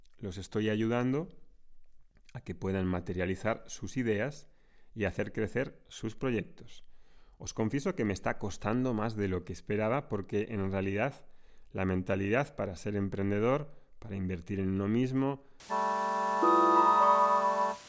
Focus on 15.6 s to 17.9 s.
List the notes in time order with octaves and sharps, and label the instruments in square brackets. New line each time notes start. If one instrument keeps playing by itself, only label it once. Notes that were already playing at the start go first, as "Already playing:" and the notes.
[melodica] G3 A3 A5
[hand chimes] E4 F4 B4 [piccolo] D#6
[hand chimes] A#5 B5
D5 B5 C#6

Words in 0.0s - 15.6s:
Los estoy ayudando a que puedan materializar sus ideas y hacer crecer sus proyectos. Os confieso que me está costando más de lo que esperaba porque en realidad la mentalidad para ser emprendedor, para invertir en uno mismo,